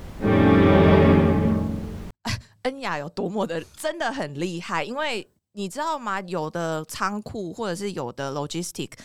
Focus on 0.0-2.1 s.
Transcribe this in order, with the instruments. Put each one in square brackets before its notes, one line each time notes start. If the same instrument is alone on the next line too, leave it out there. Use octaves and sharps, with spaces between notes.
[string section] F2 A2 D#3 G3 A3 C#4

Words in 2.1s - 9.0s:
恩雅有多么的真的很厉害，因为。你知道吗？有的仓库或者是有的 logistic，